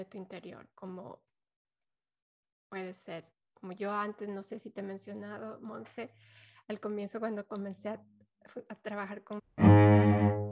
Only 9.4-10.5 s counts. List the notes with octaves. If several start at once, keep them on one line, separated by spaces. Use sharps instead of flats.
G#2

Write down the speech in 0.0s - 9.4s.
tu interior, como puede ser, como yo antes, no sé si te he mencionado, Monse, al comienzo cuando comencé a, trabajar con